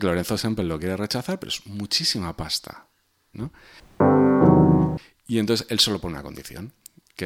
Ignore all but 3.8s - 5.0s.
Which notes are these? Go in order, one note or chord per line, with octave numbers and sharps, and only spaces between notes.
G2 D3 G3 C4
E2 C3 D#3 F#3